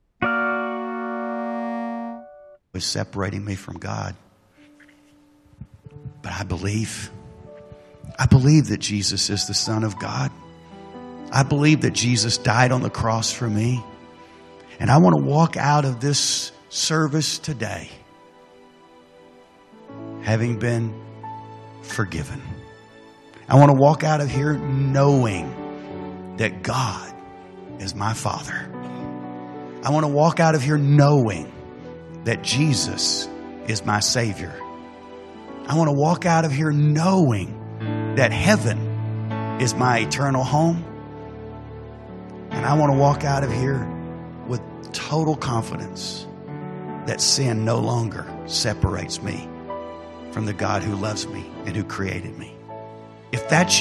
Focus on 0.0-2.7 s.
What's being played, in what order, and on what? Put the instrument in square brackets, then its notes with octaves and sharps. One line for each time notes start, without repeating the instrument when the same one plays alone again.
[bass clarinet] A#3 [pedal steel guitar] F#4 D5 F6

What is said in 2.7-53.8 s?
is separating me from God. But I believe. I believe that Jesus is the Son of God. I believe that Jesus died on the cross for me. And I want to walk out of this service today having been forgiven. I want to walk out of here knowing that God is my Father. I want to walk out of here knowing that Jesus is my Savior. I want to walk out of here knowing that heaven is my eternal home. And I want to walk out of here with total confidence that sin no longer separates me from the God who loves me and who created me. If that's